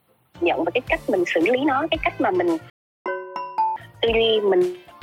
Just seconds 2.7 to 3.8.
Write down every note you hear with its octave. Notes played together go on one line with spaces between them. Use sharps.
F#4 C#5 B5
B5
A5